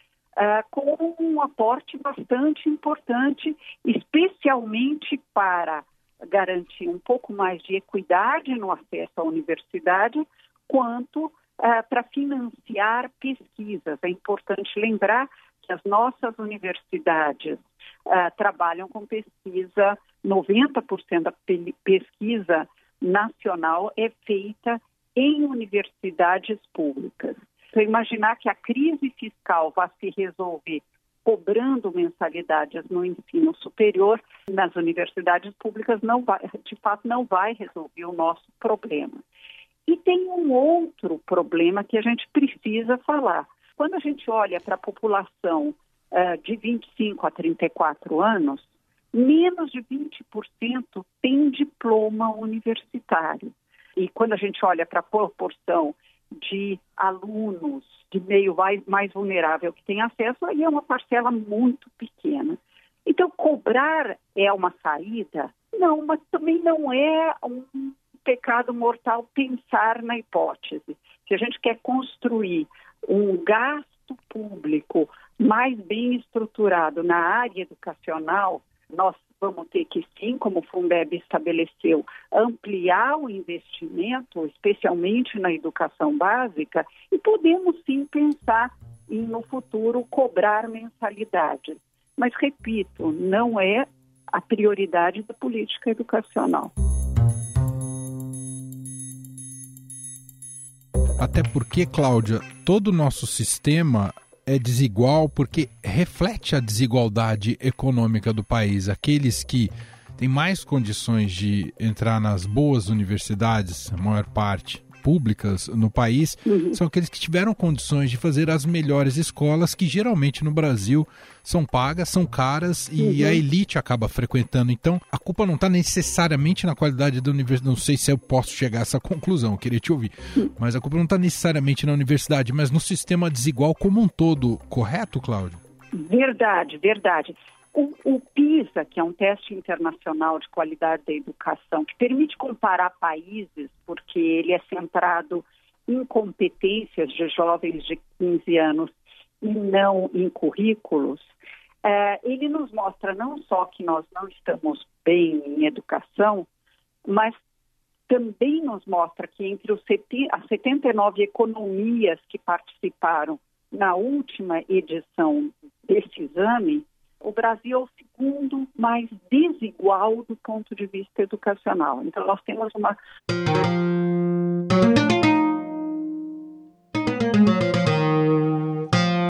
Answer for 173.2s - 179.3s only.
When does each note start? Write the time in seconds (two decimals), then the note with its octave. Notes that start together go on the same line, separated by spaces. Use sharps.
173.29 F3
173.46 D#3
173.55 F#3
173.64 F3
174.70 F#3
174.82 A#3
174.96 D4
175.10 F4
175.23 D#4
176.95 D#4
177.07 B3
177.20 A#3
177.34 G#3
177.47 F#3
177.61 F3
177.74 F3
177.87 D#3
178.93 F3